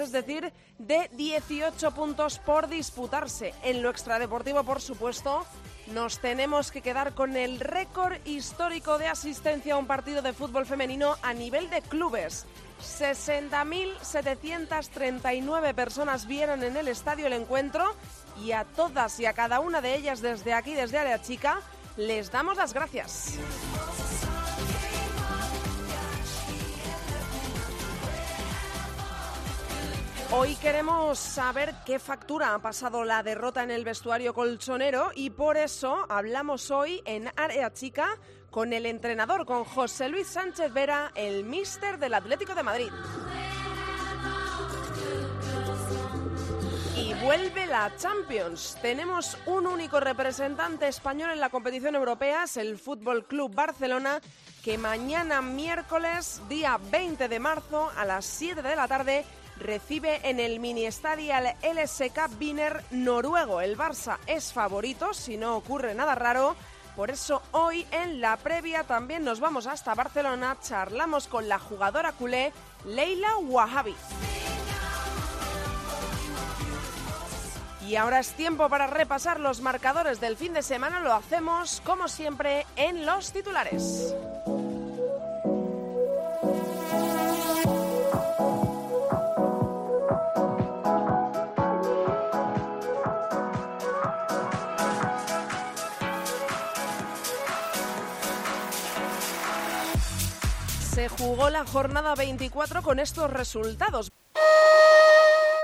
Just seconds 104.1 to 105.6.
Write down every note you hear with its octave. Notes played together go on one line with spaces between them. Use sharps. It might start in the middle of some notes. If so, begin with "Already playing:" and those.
D#5